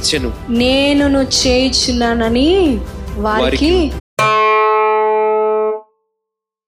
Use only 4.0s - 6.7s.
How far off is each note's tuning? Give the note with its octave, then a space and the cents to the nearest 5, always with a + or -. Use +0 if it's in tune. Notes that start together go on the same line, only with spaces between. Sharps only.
A3 -35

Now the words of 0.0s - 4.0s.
ఇచ్చెను నేను నువ్వు చేయించున్నానని వారికి